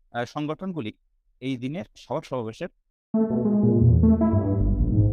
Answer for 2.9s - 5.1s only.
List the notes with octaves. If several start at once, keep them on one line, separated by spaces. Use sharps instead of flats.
A3
B2
G#3
A#2
E2
A3
E4
G2
G1
A#1
G#2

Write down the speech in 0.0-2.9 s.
সংগঠনগুলি এই দিনের সভা সমাবেশের